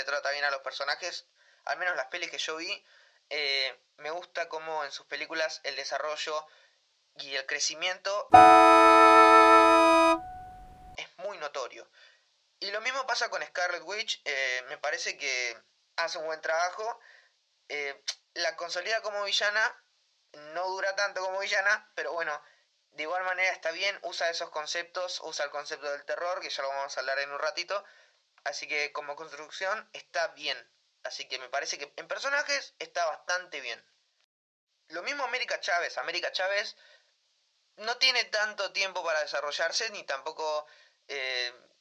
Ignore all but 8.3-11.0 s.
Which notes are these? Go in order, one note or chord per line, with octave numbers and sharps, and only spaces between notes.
E4 A4 F#5 D#6